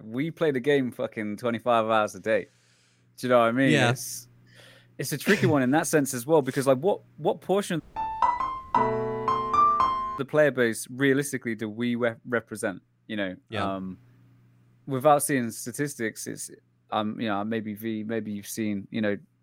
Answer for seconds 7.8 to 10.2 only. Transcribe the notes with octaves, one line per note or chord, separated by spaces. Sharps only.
A5
B5
C6
B2 A3 B5
C6
D6
C6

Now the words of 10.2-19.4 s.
the player base realistically do we re- represent? You know, Yeah. um, without seeing statistics, it's um, you know, maybe V, maybe you've seen, you know,